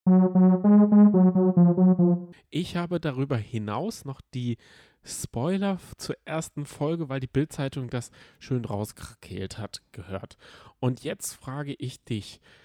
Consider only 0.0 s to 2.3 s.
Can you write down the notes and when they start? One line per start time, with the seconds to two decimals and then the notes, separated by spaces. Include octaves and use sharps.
0.06 F#3
0.35 F#3
0.64 G#3
0.92 G#3
1.14 F#3
1.35 F#3
1.57 F3
1.77 F#3
1.99 F3